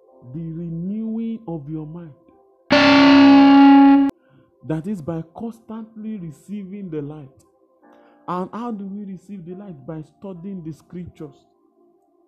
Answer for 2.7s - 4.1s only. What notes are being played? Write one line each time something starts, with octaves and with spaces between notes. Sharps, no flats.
C#4 D5